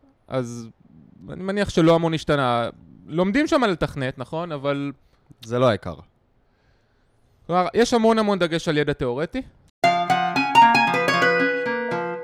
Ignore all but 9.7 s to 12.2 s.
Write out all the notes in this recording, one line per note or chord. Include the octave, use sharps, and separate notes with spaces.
F3 F5
F3 F#5
C#4 G#5
A#5
A#3
G#5
F3
B4
C#5
F3
B4
C#4
A#3
F3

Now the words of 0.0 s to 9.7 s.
אז אני מניח שלא המון השתנה. לומדים שם לתכנת, נכון? אבל... זה לא העיקר. כלומר, יש המון המון דגש על ידע תיאורטי,